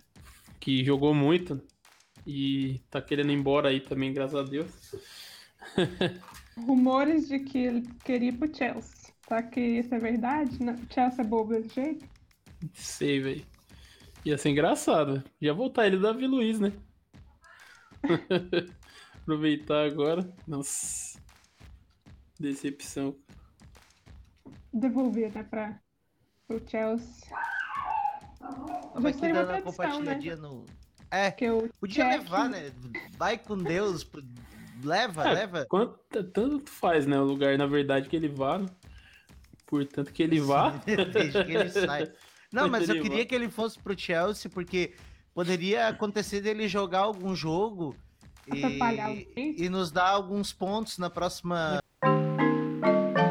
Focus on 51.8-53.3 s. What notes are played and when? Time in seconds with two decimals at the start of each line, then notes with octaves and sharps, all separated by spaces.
52.03 D#3 A3 D4 G4
52.39 B3 C#4 D#4 A#4
52.83 G3 C4 F4 A4 D#5
53.16 E3 F#3 A4 F5 A5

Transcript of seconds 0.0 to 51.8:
Que jogou muito. E tá querendo ir embora aí também, graças a Deus. Rumores de que ele queria ir pro Chelsea. Será que isso é verdade? Não, Chelsea é bobo desse jeito? Sei, velho. Ia ser engraçado. Ia voltar ele Davi Luiz, né? Aproveitar agora. Nossa. Decepção. Devolver, né, pra, pro Chelsea. Vai que saiu uma compartilhadinha no. É, Porque o podia Jack- levar, né? Vai com Deus. Leva, É, leva. Quanto, tanto faz, né? O lugar, na verdade, que ele vá. né? Portanto, que ele vá. Desde que ele sai. Não, mas eu queria que ele fosse pro Chelsea, porque poderia acontecer dele jogar algum jogo e, e nos dar alguns pontos na próxima.